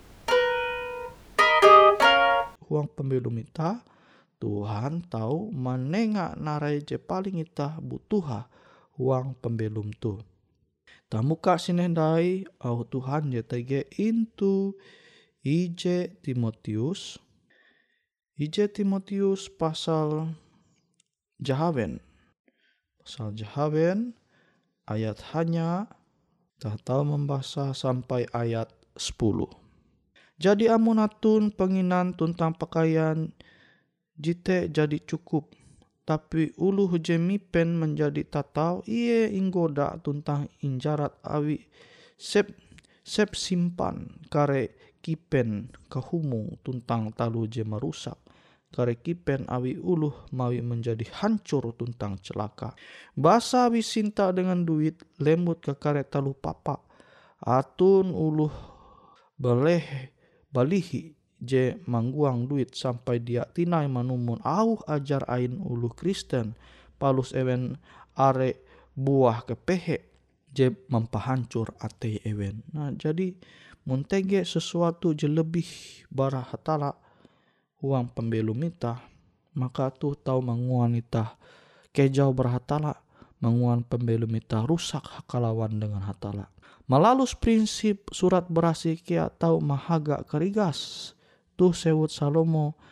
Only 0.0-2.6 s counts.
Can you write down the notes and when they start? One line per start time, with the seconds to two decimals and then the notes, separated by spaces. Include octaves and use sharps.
0.28 A#4 B4
1.39 A#4 D#5 B5
1.62 G4 G#4 D#5
2.00 C#4 A#4 F5